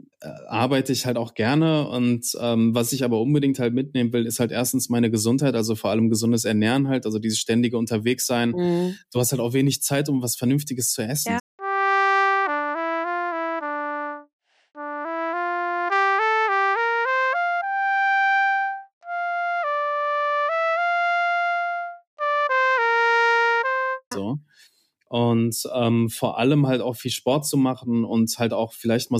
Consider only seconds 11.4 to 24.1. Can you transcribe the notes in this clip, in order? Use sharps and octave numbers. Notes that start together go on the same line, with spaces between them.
G4
D4
E4
F4
E4
D4
D4
E4
F4
G4
A4
G4
A#4
C5
F5
G5
F5
D5
E5
F5
D5
C5
A#4
C5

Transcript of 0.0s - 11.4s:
arbeite ich halt auch gerne und ähm, was ich aber unbedingt halt mitnehmen will, ist halt erstens meine Gesundheit, also vor allem gesundes Ernähren halt, also dieses ständige Unterwegssein. Mhm. Du hast halt auch wenig Zeit, um was Vernünftiges zu essen ja.